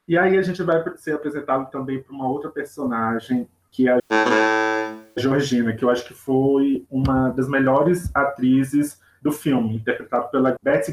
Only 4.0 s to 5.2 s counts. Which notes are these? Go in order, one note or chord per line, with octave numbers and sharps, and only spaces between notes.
A2
B2
A2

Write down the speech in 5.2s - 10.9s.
Georgina, que eu acho que foi uma das melhores atrizes do filme, interpretado pela Betty